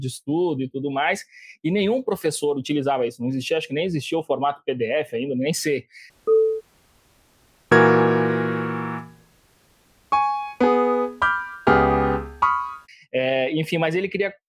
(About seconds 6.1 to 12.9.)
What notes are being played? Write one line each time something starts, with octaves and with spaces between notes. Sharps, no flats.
A4
A#2 E3 F#4 A#4 G#6
G#5 C#6
B3 G#4
B5 D6 F6 G6
C#2 B3 G4 G#4 F6
B5 C#6 D#6 F6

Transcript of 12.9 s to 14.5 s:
É, enfim, mas ele queria